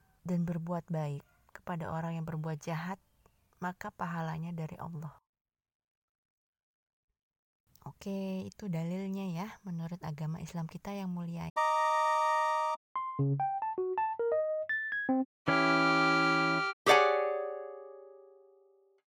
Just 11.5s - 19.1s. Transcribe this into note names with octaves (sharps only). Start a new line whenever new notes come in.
D#5 A#5 D6
C6
C#3
G5
A5
F#4
A5
A#4
D#5
A6
G#6
C4
E3 C#4 E4 G4 F6
G4 G#4 C#5 D5 F#5 G#5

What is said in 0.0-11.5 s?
dan berbuat baik kepada orang yang berbuat jahat, maka pahalanya dari Allah. Oke, itu dalilnya ya menurut agama Islam kita yang mulia